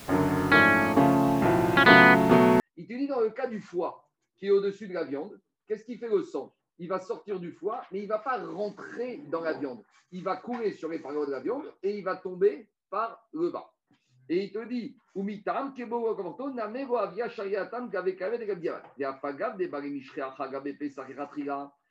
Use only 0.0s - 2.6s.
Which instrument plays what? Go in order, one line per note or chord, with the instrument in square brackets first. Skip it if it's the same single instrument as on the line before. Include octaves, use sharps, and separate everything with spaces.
[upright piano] F#1 F#2 D3 F#3
[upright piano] G#2 F3 A3 D4 [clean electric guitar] C#4
[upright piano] C#3 F3 A3 C#4 F4
B1 A2 F3
[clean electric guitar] C#4
[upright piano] C#3 F#3 A3 F4 [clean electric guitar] B3
[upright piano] B2 F#3 A3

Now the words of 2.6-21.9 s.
Il te dit dans le cas du foie qui est au-dessus de la viande, qu'est-ce qui fait le sang? Il va sortir du foie, mais il ne va pas rentrer dans la viande. Il va couler sur les parois de la viande et il va tomber par le bas. Et il te dit, Umitam, Kebo, Kavorto, Namego, Avia, Shariatam, Gabe, Kave, de Gabdiavat. Il y a pas Gab, des Barimishre, Gabe, Pesach, Ratriga.